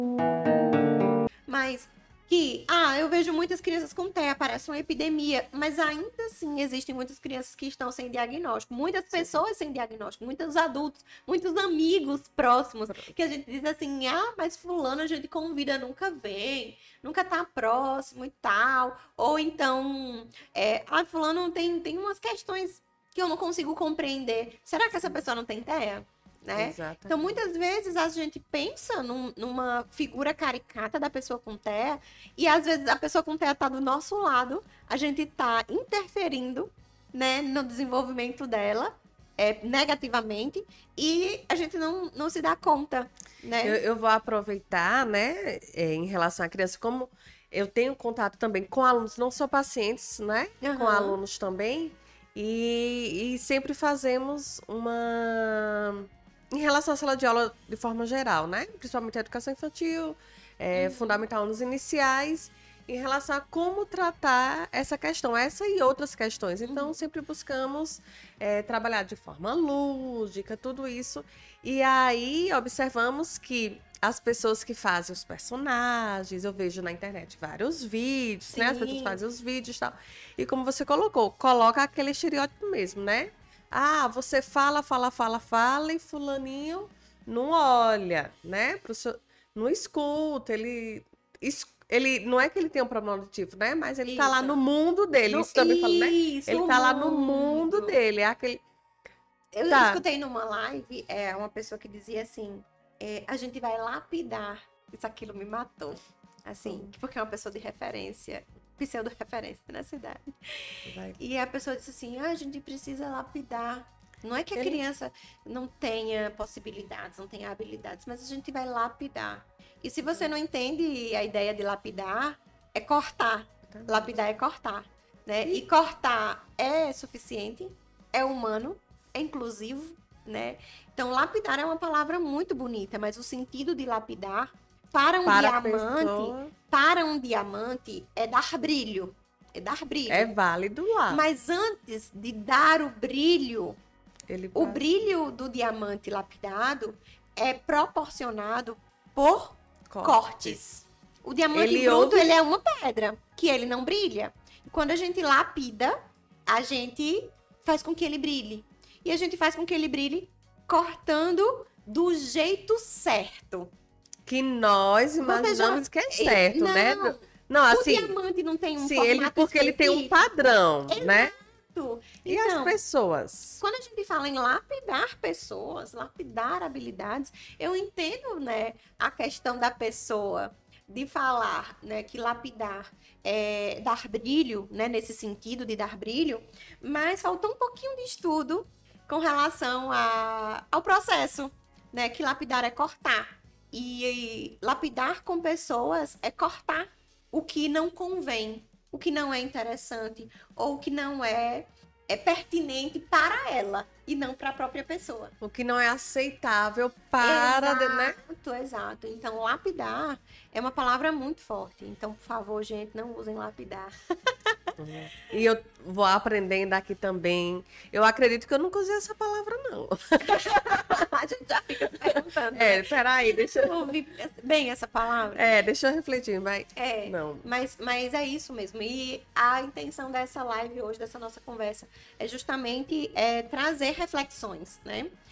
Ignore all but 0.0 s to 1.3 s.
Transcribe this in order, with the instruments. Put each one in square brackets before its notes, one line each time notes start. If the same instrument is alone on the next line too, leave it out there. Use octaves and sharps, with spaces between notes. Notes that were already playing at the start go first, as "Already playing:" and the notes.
Already playing: [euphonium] B3
[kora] E3
[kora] D#3 [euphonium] A#3
[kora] D3
G3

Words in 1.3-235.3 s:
mas que, ah, eu vejo muitas crianças com TEA, parece uma epidemia, mas ainda assim existem muitas crianças que estão sem diagnóstico, muitas pessoas sem diagnóstico, muitos adultos, muitos amigos próximos, que a gente diz assim, ah, mas fulano a gente convida, nunca vem, nunca tá próximo e tal, ou então, é, ah, fulano tem, tem umas questões que eu não consigo compreender, será que essa pessoa não tem TEA? Né? Então, muitas vezes a gente pensa num- numa figura caricata da pessoa com TEA, e às vezes a pessoa com TEA tá do nosso lado, a gente tá interferindo, né, no desenvolvimento dela, é, negativamente, e a gente não, não se dá conta, né? Eu, eu vou aproveitar, né, é, em relação à criança, como eu tenho contato também com alunos, não só pacientes, né, com Aham. alunos também, e, e sempre fazemos uma. Em relação à sala de aula de forma geral, né? Principalmente a educação infantil, é, fundamental nos iniciais, em relação a como tratar essa questão, essa e outras questões. Então, sempre buscamos é, trabalhar de forma lúdica, tudo isso. E aí observamos que as pessoas que fazem os personagens, eu vejo na internet vários vídeos, né? As Sim. pessoas fazem os vídeos e tal. E como você colocou, coloca aquele estereótipo mesmo, né? Ah, você fala, fala, fala, fala e fulaninho não olha, né? Pro seu, não escuta, ele, ele não é que ele tem um problema auditivo, né? Mas ele tá lá Isso. no mundo dele, No- isso também fala, né? Isso, Ele tá lá no mundo dele, é aquele Eu Tá. escutei numa live é, uma pessoa que dizia assim: é, a gente vai lapidar. Isso aquilo me matou. Assim, porque é uma pessoa de referência, pseudo-referência na cidade. vai, E a pessoa disse assim: ah, a gente precisa lapidar. Não é que a Ele- criança não tenha possibilidades, não tenha habilidades, mas a gente vai lapidar. E se você não entende a ideia de lapidar, é cortar. Lapidar é cortar, né? E cortar é suficiente, é humano, é inclusivo, né? Então, lapidar é uma palavra muito bonita, mas o sentido de lapidar para um para diamante, pessoa para um diamante é dar brilho, é dar brilho. é válido lá. Mas antes de dar o brilho, ele o brilho do diamante lapidado é proporcionado por corta. cortes. O diamante Ele bruto, ouve- ele é uma pedra, que ele não brilha. E quando a gente lapida, a gente faz com que ele brilhe. E a gente faz com que ele brilhe cortando do jeito certo. que nós imaginamos que é certo, não, né? Não, o assim, diamante não tem um se ele porque ele tem um específico. padrão, né? E as Então, pessoas? Quando a gente fala em lapidar pessoas, lapidar habilidades, eu entendo, né, a questão da pessoa de falar, né, que lapidar é dar brilho, né, nesse sentido de dar brilho, mas faltou um pouquinho de estudo com relação a, ao processo, né, que lapidar é cortar. E, e lapidar com pessoas é cortar o que não convém, o que não é interessante, ou o que não é é pertinente para ela e não para a própria pessoa. O que não é aceitável para, né? Exato, exato. Então, lapidar é uma palavra muito forte. Então, por favor, gente, não usem lapidar. E eu vou aprendendo aqui também. Eu acredito que eu nunca usei essa palavra, não. a gente já fica se perguntando. É, peraí, deixa eu. Eu ouvi bem essa palavra. É, deixa eu refletir, mas. É. Não. Mas, mas é isso mesmo. E a intenção dessa live hoje, dessa nossa conversa, é justamente é, trazer reflexões, né?